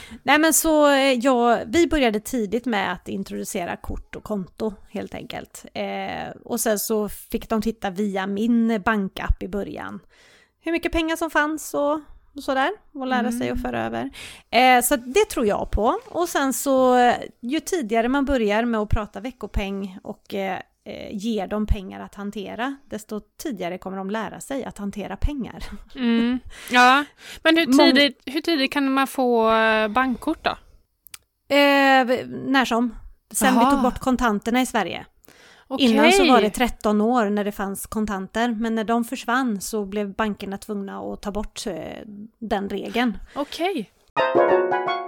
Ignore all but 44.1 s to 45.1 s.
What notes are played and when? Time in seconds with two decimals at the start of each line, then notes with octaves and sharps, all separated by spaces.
44.17 C5 E5 A5 A#5 D#6
44.35 F4 G#4 B4 C#5 D#5
44.48 F#4 C#5 A5 A#5
44.71 F#5 G#5 B5
44.86 F5 F#5 C#6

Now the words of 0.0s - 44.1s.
Nej men så, eh, ja, vi började tidigt med att introducera kort och konto helt enkelt. Eh, och sen så fick de titta via min bankapp i början. Hur mycket pengar som fanns och, och sådär. Och lära sig att föra över. Eh, så det tror jag på. Och sen så, eh, ju tidigare man börjar med att prata veckopeng och eh, eh, ger dem pengar att hantera, desto tidigare kommer de lära sig att hantera pengar. Mm. Ja, men hur tidigt, hur tidigt kan man få eh, bankkort då? Eh, när som. Sen Aha. vi tog bort kontanterna i Sverige. Okej. Innan så var det 13 år när det fanns kontanter, men när de försvann så blev bankerna tvungna att ta bort eh, den regeln. Okej.